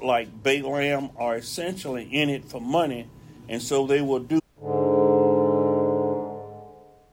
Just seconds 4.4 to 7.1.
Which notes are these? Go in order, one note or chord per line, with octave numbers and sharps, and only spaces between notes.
G#2 D3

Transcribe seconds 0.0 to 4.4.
like Balaam are essentially in it for money, and so they will do